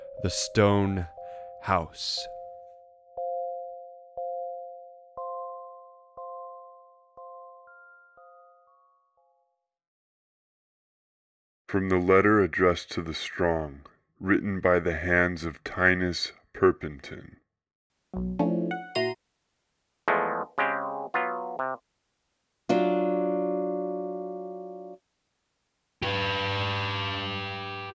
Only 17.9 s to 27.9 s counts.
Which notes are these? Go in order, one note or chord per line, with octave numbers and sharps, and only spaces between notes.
B1 F#3
F3 A3 C#4 D4 E4
F#5
A#2 E4 F#4 A#5 C6 D#7
E2 F3 G#3 A3
C#3 G#3 C4 G4
F#3 B3 F4
C3
F#3 D4 F4
G4 B4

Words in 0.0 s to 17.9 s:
The Stone House. From the letter addressed to the strong, written by the hands of Tinus Perpenton.